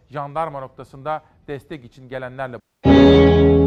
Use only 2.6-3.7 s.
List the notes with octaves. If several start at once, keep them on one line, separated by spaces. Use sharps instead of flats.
E2 C#3 G#3 B3 C#4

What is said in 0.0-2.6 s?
jandarma noktasında destek için gelenlerle